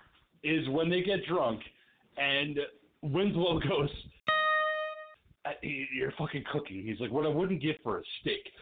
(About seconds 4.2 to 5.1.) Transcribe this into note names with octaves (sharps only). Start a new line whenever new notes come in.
D#5